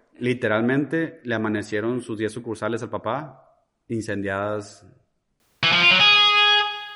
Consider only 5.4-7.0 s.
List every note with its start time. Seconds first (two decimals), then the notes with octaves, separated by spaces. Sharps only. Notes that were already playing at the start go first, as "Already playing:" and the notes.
5.63 E3
5.72 F3
5.82 F4
5.91 F#3
6.00 G#4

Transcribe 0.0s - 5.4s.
literalmente le amanecieron sus 10 sucursales al papá incendiadas